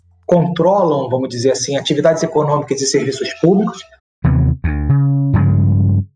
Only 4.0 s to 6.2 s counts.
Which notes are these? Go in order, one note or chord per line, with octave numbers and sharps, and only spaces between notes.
D#2 C3 E3 B3
D2
C#3
G2 C#3 F3 G#3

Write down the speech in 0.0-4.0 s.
controlam, vamos dizer assim, atividades econômicas e serviços públicos